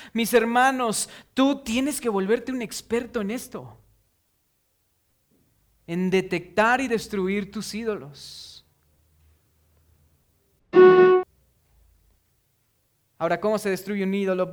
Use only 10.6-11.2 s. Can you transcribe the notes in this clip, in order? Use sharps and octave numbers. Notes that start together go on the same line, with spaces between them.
F#4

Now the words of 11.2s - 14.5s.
Ahora, ¿cómo se destruye un ídolo?